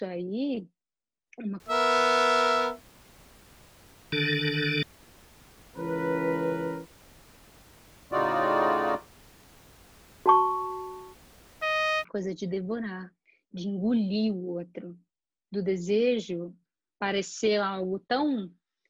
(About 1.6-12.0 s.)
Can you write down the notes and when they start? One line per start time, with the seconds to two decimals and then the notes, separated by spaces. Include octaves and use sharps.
1.69 B3 A#4 E5
4.12 D3 D#3 D4 A4
5.76 C#2 E3 C#4 A#4 B4
8.12 A2 C#3 D#4 F4 F#4 D5
10.26 F#4 A5 C#6
11.63 D#5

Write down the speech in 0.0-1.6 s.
aí uma